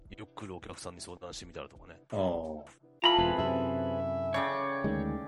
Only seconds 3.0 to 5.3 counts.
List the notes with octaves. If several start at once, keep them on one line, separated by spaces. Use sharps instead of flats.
E3 F4 A4 A#5 B5
E1 C4 G#4 B4
F#2 C3 E5
C#3 C#5 D5 G5
D2 D#3 G#3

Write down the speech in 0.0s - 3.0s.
よく来るお客さんに相談してみたらとかね。ああ。